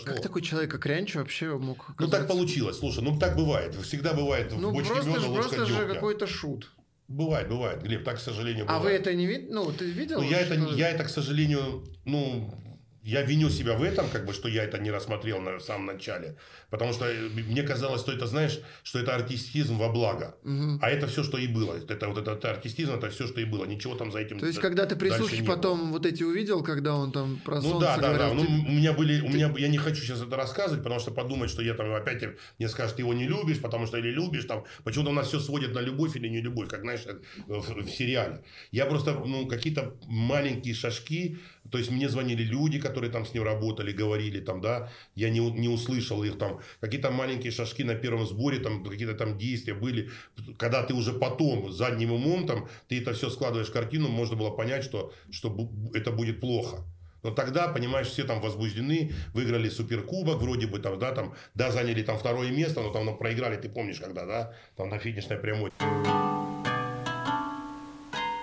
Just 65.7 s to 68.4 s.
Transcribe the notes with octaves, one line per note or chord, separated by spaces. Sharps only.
G#2 D3
G3 B3 D4
B2 D5 G#5
E4
C#4 D4
B4 G#5 A#5 C6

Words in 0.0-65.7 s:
Как такой человек, как Рянчо, вообще мог Ну, так оказаться? получилось. Слушай, ну, так бывает. Всегда бывает в Ну, бочке просто, меда же, просто же какой-то шут. Бывает, бывает, Глеб, так, к сожалению, А бывает. вы это не видели? Ну, ты видел? Ну, я это, я это, к сожалению, ну, я виню себя в этом, как бы, что я это не рассмотрел на самом начале. Потому что э, мне казалось, что это, знаешь, что это артистизм во благо. А это все, что и было. Это вот это, это артистизм, это все, что и было. Ничего там за этим То есть, когда ты прислушки потом вот эти увидел, когда он там про Ну да, да, да. говорил, Ну, ты- у меня были, у меня, я не хочу сейчас это рассказывать, потому что подумать, что я там опять мне скажут, ты его не любишь, потому что или любишь, там, почему-то у нас все сводит на любовь или не любовь, как, знаешь, э, в, в сериале. Я просто, ну, какие-то маленькие шажки, то есть мне звонили люди, которые там с ним работали, говорили там, да, я не, не услышал их там, какие-то маленькие шажки на первом сборе, там, какие-то там действия были, когда ты уже потом задним умом там, ты это все складываешь в картину, можно было понять, что, что это будет плохо. Но тогда, понимаешь, все там возбуждены, выиграли суперкубок вроде бы, там, да, там, да, заняли там второе место, но там ну, проиграли, ты помнишь, когда, да, там на финишной прямой,